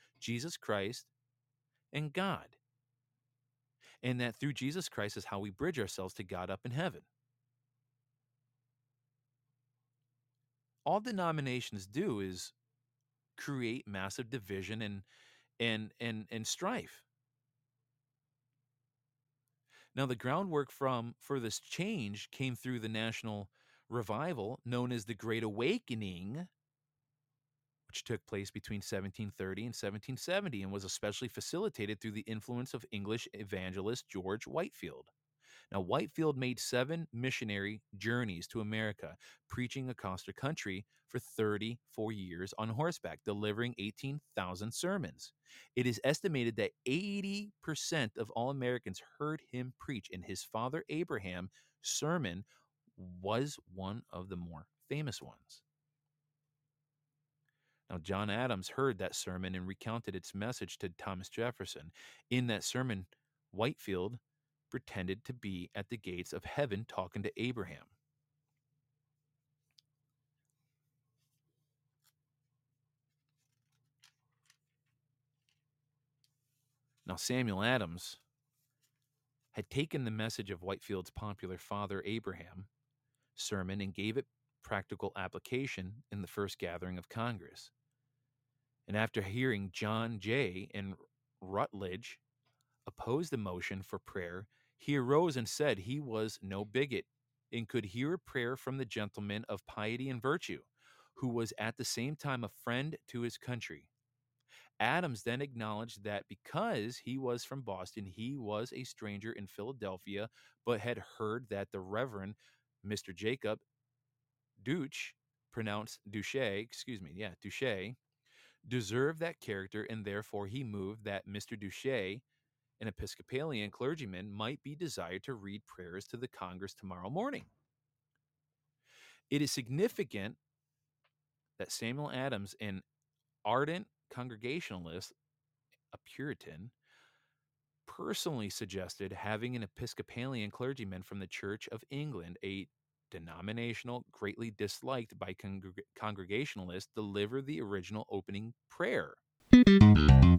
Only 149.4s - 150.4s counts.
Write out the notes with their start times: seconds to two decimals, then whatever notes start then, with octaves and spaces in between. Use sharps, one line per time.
149.53 B3
149.67 G3
149.81 G#2
149.95 D2
150.08 C2
150.22 F2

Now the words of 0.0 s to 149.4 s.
Jesus Christ and God. And that through Jesus Christ is how we bridge ourselves to God up in heaven. All denominations do is create massive division and and and and strife. Now, the groundwork from for this change came through the national revival known as the Great Awakening, which took place between 1730 and 1770 and was especially facilitated through the influence of English evangelist George Whitefield. Now, Whitefield made seven missionary journeys to America, preaching across the country for 34 years on horseback, delivering 18,000 sermons. It is estimated that 80% of all Americans heard him preach, and his father Abraham sermon was one of the more famous ones. Now, John Adams heard that sermon and recounted its message to Thomas Jefferson. In that sermon, Whitefield pretended to be at the gates of heaven talking to Abraham. Now, Samuel Adams had taken the message of Whitefield's popular father Abraham sermon and gave it practical application in the first gathering of Congress. And after hearing John Jay and Rutledge oppose the motion for prayer, he arose and said he was no bigot and could hear a prayer from the gentleman of piety and virtue, who was at the same time a friend to his country. Adams then acknowledged that because he was from Boston, he was a stranger in Philadelphia, but had heard that the Reverend Mr. Jacob Douche, pronounced Douche, excuse me, yeah, Douche, deserved that character, and therefore he moved that Mr. Douche, an Episcopalian clergyman, might be desired to read prayers to the Congress tomorrow morning. It is significant that Samuel Adams, an ardent Congregationalist, a Puritan, personally suggested having an Episcopalian clergyman from the Church of England, a denominational, greatly disliked by congreg- Congregationalists, deliver the original opening prayer